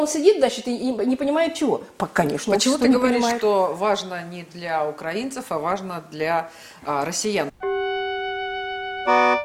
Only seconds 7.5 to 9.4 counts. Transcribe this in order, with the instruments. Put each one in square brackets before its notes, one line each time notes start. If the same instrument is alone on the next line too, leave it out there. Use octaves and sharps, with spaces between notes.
[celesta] G4 [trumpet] F#5
[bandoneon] B3 F#4 [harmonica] D5 [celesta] A#5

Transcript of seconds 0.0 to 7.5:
он сидит, значит, и, и не понимает чего. Конечно, Почему ты говоришь, понимает. что важно не для украинцев, а важно для а, россиян.